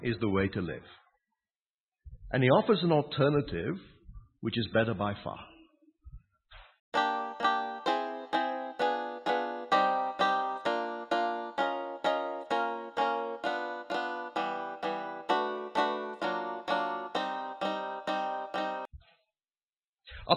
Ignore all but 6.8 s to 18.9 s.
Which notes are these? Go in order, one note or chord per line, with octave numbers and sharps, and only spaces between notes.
A#3 D4 G4
A#3 D4 G4
C4 E4 G#4 C5
C4 E4 G#4 C5
B3 D4 F4 G#4
B3 D4 F4 G#4
G3 C4 D#4 G4 C5
G3 C4 D#4 G4 C5
A#3 D4 F4
A#3 D4 F4
C#4 F4 A#4 D#5
C#4 F4 A#4 D#5
A#3 C#4 F4 A#4
A#3 C#4 F4 A#4
B3 D4 F4
B3 D4 F4
E3 G3 B3
E3 G3 B3
A3 D4 F#4 B4
A3 D4 F#4 B4
F#3 A#3 D4 F4
F#3 A#3 D4 F4
G3 C4 D#4
G3 C4 D#4
G3 C4 D#4
G3 C4 D#4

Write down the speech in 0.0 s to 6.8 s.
is the way to live. And he offers an alternative which is better by far.